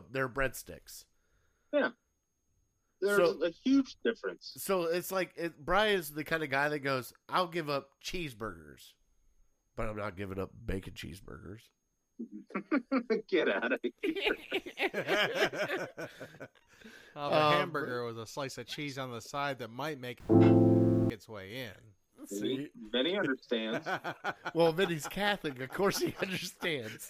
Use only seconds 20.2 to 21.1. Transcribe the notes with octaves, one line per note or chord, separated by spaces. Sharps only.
A2 F3 C4